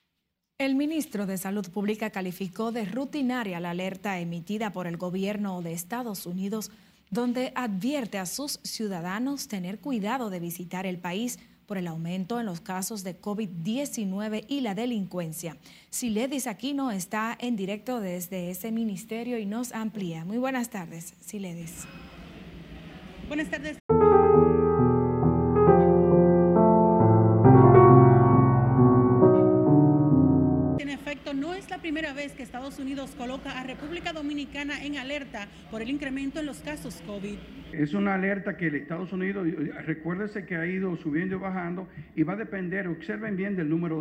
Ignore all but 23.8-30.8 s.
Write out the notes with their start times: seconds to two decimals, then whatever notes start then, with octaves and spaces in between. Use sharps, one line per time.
23.89 E2 A4
24.01 G#4
24.12 G4
24.23 G#4
24.34 E2
24.79 B2
25.23 E2
25.56 G#4
25.67 F3 G4
26.11 F3
26.56 A3
27.00 A2
27.44 C2 G4
27.54 F#4
27.64 F4
27.74 F#4
27.89 C2
28.33 C2
28.77 B2
29.21 F#3 D#4
29.66 D3
30.11 F2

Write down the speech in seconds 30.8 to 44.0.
En efecto, no es la primera vez que Estados Unidos coloca a República Dominicana en alerta por el incremento en los casos COVID. Es una alerta que el Estados Unidos, recuérdese que ha ido subiendo y bajando y va a depender, observen bien, del número